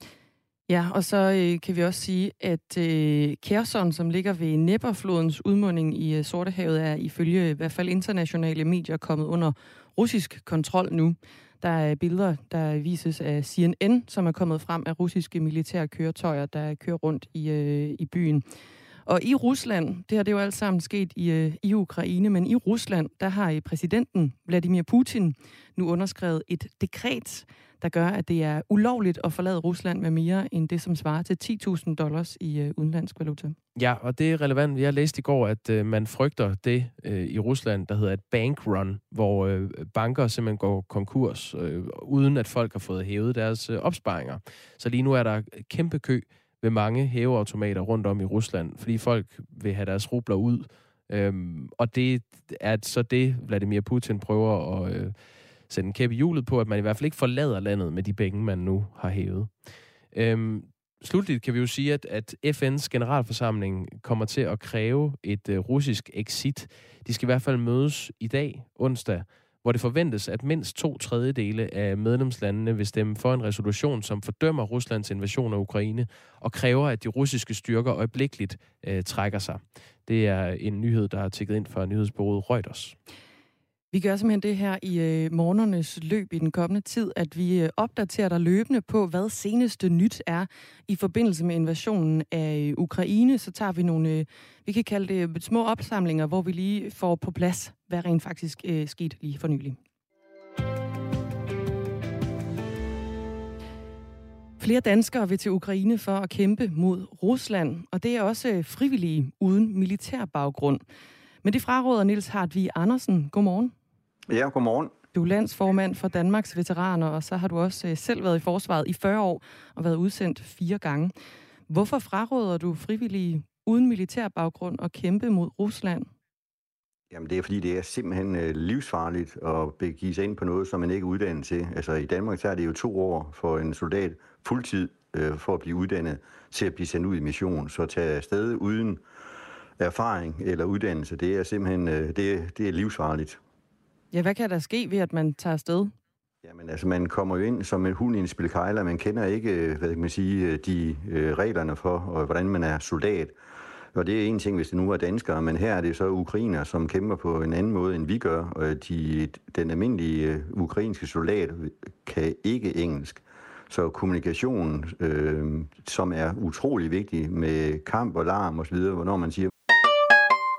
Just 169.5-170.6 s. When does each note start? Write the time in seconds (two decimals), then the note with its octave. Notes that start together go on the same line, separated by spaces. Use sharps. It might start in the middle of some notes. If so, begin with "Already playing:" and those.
169.69 A#5
169.84 D5
170.10 G#5
170.30 C6